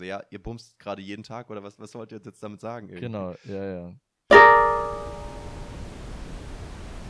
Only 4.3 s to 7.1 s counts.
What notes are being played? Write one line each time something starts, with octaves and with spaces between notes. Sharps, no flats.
G#4 A#4 D5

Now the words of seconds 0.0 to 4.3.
So, ja, ihr bumst gerade jeden Tag oder was, was wollt ihr jetzt damit sagen? irgendwie? genau, ja, ja.